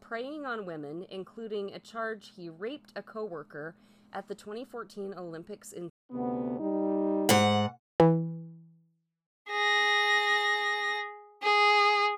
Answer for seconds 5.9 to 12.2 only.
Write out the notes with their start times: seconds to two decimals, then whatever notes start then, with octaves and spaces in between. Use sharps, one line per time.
6.11 D2 C3 B3
6.60 G3 D#4
7.29 G#2 F#5
8.00 E3
9.50 G#4 A#6
11.43 G#4